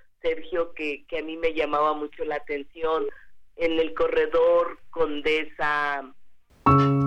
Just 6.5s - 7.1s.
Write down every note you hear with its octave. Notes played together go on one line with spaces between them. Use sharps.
C#3 C#6 E6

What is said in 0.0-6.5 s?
Sergio, que, que a mí me llamaba mucho la atención. En el corredor Condesa,